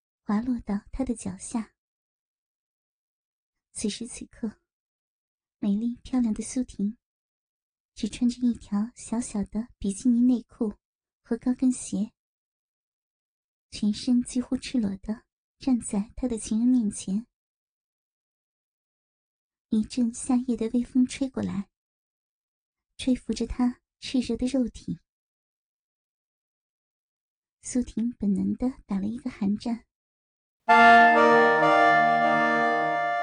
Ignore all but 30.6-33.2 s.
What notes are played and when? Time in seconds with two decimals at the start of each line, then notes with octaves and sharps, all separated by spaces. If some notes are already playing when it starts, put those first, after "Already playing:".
30.69 A#3 F5 A5
31.00 D#4
31.15 A#4 D5
31.31 D#3
31.61 D#3 D5 F5
31.92 A#3
32.24 D#4
32.54 D#3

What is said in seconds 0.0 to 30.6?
滑落到他的脚下。此时此刻，美丽漂亮的苏婷只穿着一条小小的比基尼内裤。和高跟鞋，全身几乎赤裸的站在他的情人面前。一阵夏夜的微风吹过来，吹拂着他炽热的肉体。苏婷本能的打了一个寒战，